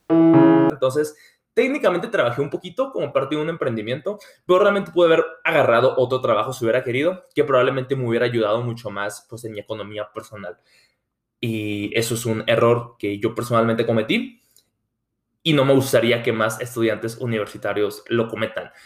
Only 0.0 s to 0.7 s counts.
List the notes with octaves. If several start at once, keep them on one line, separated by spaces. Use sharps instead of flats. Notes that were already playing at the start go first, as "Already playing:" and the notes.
E3
C#3